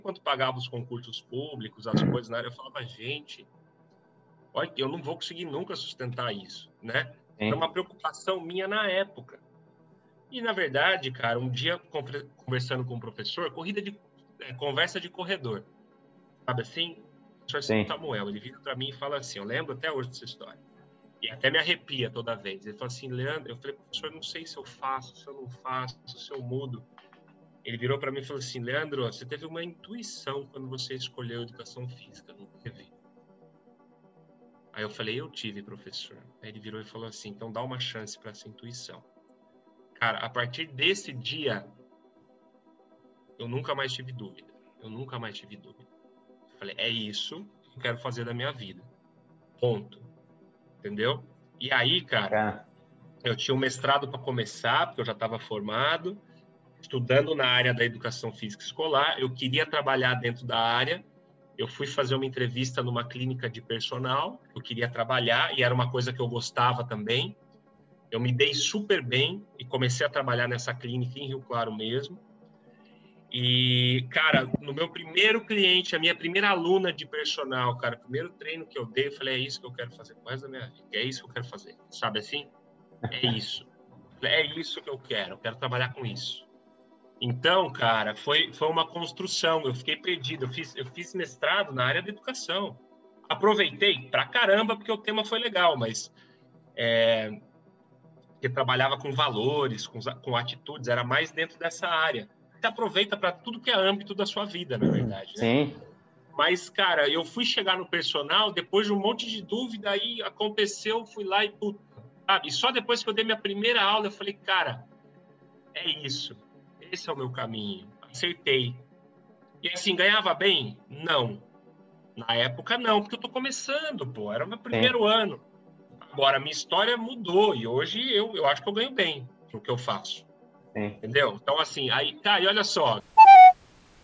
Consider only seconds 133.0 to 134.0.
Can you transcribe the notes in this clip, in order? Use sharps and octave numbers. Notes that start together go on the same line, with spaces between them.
A5
G5
F#5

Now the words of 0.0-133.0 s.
quanto pagava os concursos públicos, as coisas na área, eu falava, gente, olha, eu não vou conseguir nunca sustentar isso, né? É uma preocupação minha na época. E, na verdade, cara, um dia, conversando com o um professor, corrida de é, conversa de corredor, sabe assim? O professor Sim. Samuel, ele vira para mim e fala assim, eu lembro até hoje dessa história, e até me arrepia toda vez. Ele fala assim, Leandro, eu falei, professor, não sei se eu faço, se eu não faço, se eu mudo. Ele virou para mim e falou assim, Leandro, você teve uma intuição quando você escolheu educação física, não teve? Aí eu falei, eu tive, professor. Aí ele virou e falou assim, então dá uma chance para essa intuição. Cara, a partir desse dia, eu nunca mais tive dúvida. Eu nunca mais tive dúvida. Eu falei, é isso que eu quero fazer da minha vida. Ponto. Entendeu? E aí, cara, eu tinha um mestrado para começar, porque eu já estava formado, estudando na área da educação física escolar. Eu queria trabalhar dentro da área. Eu fui fazer uma entrevista numa clínica de personal. Eu queria trabalhar e era uma coisa que eu gostava também. Eu me dei super bem e comecei a trabalhar nessa clínica em Rio Claro mesmo. E, cara, no meu primeiro cliente, a minha primeira aluna de personal, cara, primeiro treino que eu dei, eu falei, é isso que eu quero fazer com da minha vida, é isso que eu quero fazer, sabe assim? É isso. É isso que eu quero, eu quero trabalhar com isso. Então, cara, foi, foi uma construção, eu fiquei perdido, eu fiz, eu fiz mestrado na área da educação. Aproveitei pra caramba, porque o tema foi legal, mas é, que trabalhava com valores, com, com atitudes, era mais dentro dessa área. Você aproveita para tudo que é âmbito da sua vida, na verdade. Né? Sim. Mas, cara, eu fui chegar no personal, depois de um monte de dúvida, aí aconteceu, fui lá e puta, sabe? E só depois que eu dei minha primeira aula, eu falei, cara, é isso. Esse é o meu caminho. Acertei. E assim, ganhava bem? Não. Na época, não, porque eu tô começando, pô. Era o meu primeiro ano. Agora, minha história mudou e hoje eu, eu acho que eu ganho bem no que eu faço. Sim. Entendeu? Então, assim, aí, cara, e olha só,